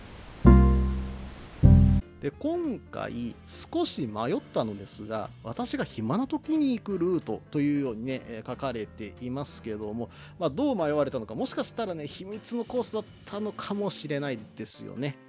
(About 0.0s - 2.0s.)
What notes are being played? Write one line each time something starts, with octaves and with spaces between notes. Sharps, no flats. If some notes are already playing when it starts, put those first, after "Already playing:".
C2 C3 G3 A#3 F4
G1 F2 C3 G3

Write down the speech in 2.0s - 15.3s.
で、今回少し迷ったのですが、私が暇な時に行くルートというようにね、え書かれていますけども、まあどう迷われたのか、もしかしたらね、秘密のコースだったのかもしれないですよね。